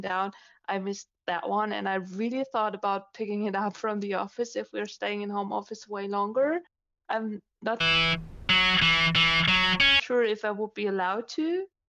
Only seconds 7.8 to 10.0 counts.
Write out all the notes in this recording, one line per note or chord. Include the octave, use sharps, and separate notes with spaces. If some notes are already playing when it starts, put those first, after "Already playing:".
Already playing: E3
F#3
E3
E3
F#3
C#4